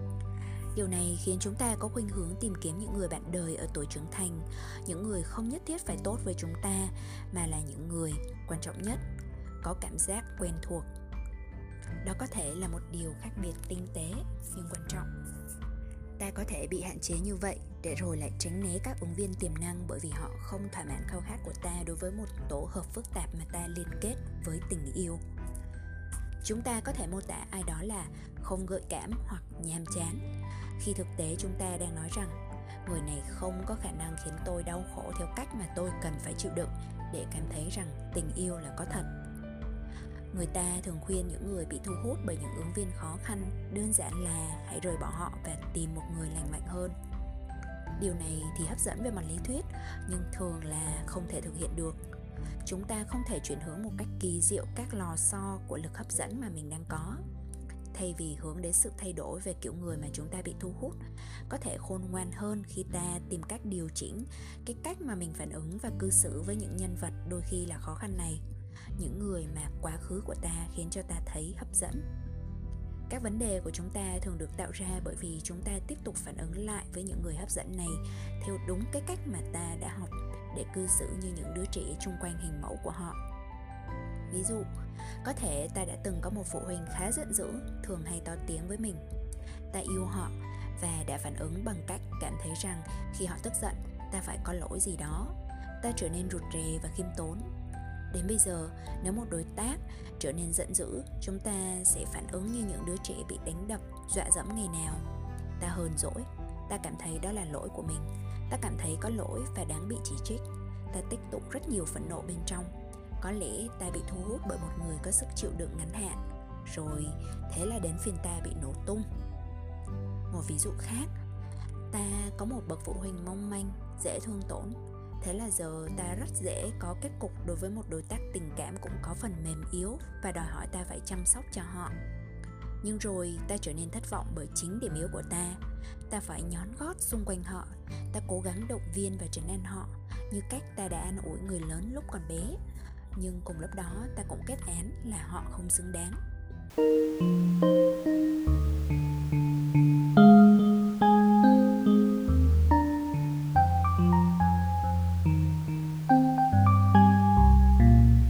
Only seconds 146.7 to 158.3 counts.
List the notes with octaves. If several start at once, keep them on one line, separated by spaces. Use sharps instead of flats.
D#4 A#4
F3
D#4 C5
D#4
D2
D3
D3
D3
G#3 F5
G#3
G#3 G#5
C4
G#3
D#2
D4 A#5
D3
F2 G5
D6
F3
A#5
F2 G#5
F2
D#3
D#3
C4 G5
G5
G2
D6
G3 G#5
C2
A#2